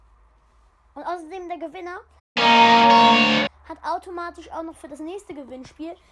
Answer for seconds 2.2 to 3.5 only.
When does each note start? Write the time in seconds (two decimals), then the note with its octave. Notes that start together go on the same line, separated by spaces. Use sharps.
2.38 A#3 C#4 D#4
2.91 D2 C#5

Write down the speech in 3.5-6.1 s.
hat automatisch auch noch für das nächste Gewinnspiel